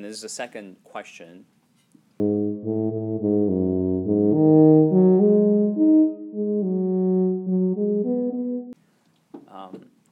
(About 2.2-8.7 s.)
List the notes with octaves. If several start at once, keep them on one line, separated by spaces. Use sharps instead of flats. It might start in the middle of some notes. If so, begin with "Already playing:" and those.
Already playing: G#2
A2
A2
G#2
F#2
G#2
D#3
F#3
G#3
D#4
G#3
F#3
F#3
G#3
B3
B3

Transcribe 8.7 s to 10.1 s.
Um,